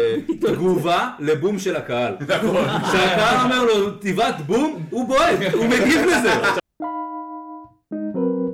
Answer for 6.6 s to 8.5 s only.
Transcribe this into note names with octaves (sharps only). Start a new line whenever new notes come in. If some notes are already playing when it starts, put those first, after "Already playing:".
D#4 F5 B5
G#3 D#4
F#3 C4 A#4 B4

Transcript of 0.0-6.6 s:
תגובה לבום של הקהל. נכון. כשהקהל אומר לו תיבת בום, הוא בועט, הוא מגיב לזה.